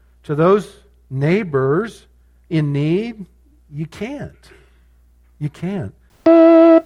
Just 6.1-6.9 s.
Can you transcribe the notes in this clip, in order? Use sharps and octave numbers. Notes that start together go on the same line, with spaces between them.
E4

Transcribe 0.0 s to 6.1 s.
to those neighbors in need? You can't. You can't.